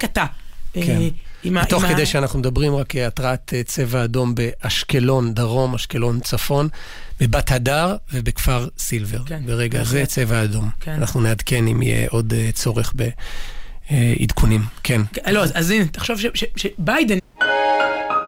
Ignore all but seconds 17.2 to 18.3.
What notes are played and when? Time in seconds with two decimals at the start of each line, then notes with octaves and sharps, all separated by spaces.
17.41 D#4 G#4 C#5 F5 G#5 F#6
17.80 F6
18.10 D#6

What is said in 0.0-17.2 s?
אתה. אה, כן. תוך כדי שאנחנו מדברים רק התרעת אה, צבע אדום באשקלון דרום, אשקלון צפון, בבת הדר ובכפר סילבר. כן. ברגע זה צבע אדום. כן. אנחנו נעדכן אם יהיה עוד אה, צורך ב... אה, עדכונים, כן. לא, אז, אז הנה, תחשוב שביידן